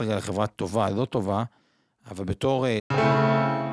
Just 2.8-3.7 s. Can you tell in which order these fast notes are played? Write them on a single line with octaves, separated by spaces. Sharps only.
C#3 C4 A3 E4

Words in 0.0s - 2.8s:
רגע לחברה טובה, לא טובה, אבל בתור